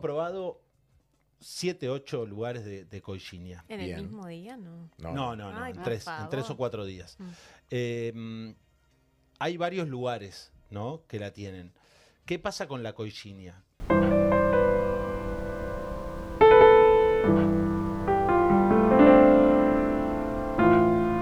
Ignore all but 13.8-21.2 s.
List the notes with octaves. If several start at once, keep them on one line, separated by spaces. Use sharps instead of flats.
G2 E3 C5
D5
C5
B4
A4
B4
A4
G2 E3
G4
F4
G3
A3
C4
D4
C4
A2 E3 F4